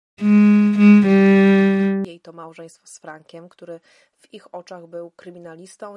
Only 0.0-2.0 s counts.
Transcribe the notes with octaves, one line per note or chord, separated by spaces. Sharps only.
G#3
G#3
G3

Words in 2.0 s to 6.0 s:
jej to małżeństwo z Frankiem, który w ich oczach był kryminalistą